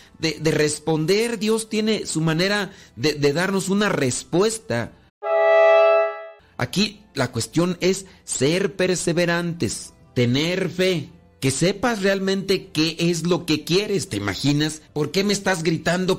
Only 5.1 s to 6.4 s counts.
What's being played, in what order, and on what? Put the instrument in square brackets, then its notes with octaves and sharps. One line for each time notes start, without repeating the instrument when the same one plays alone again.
[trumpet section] G#4 D5 E5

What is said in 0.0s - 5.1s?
de, responder, Dios tiene su manera de, darnos una respuesta.